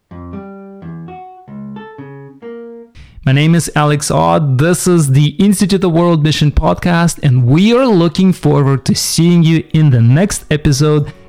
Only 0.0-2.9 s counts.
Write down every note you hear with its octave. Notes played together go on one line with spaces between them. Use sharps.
F2
G3
E2
F#4
C#2
A4
C#3
A#3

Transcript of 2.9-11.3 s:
My name is Alex Odd. This is the Institute of World Mission podcast, and we are looking forward to seeing you in the next episode